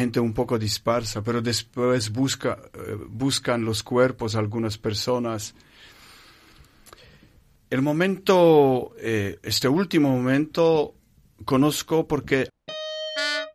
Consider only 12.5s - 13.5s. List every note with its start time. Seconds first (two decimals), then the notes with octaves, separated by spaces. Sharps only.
12.69 D#5
13.17 D4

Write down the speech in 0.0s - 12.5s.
gente un poco dispersa, pero después busca, eh, buscan los cuerpos algunas personas. El momento, eh, este último momento, conozco porque